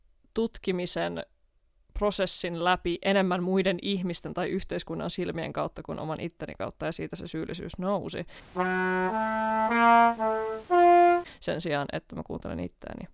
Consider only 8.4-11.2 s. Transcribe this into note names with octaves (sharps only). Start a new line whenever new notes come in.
F#3
A3
A#3
A3
F4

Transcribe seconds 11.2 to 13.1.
sen sijaan, että mä kuuntelen itseäni.